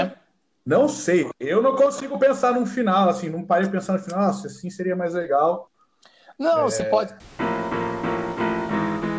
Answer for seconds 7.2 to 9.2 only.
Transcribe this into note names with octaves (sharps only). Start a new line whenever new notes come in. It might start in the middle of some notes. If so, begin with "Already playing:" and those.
A1 A2 F3 A#3
A1 A2 F3 A#3
A1 A2 F3 A#3
A1 A2 F3 A#3
G#1 G#2 E3 G#3
E3 G#3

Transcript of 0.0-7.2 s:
né? Não sei. Eu não consigo pensar num final, assim, não parei pensar no final, nossa, assim seria mais legal. Não, você pode.